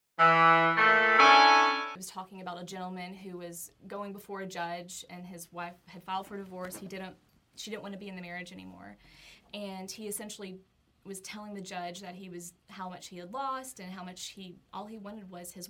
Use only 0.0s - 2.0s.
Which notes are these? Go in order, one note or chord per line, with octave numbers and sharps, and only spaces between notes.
E3
A#2 A3
C#4 D4 E4 A4 G#5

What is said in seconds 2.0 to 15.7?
was talking about a gentleman who was going before a judge, and his wife had filed for divorce. He didn't. She didn't want to be in the marriage anymore, and he essentially was telling the judge that he was how much he had lost and how much he all he wanted was his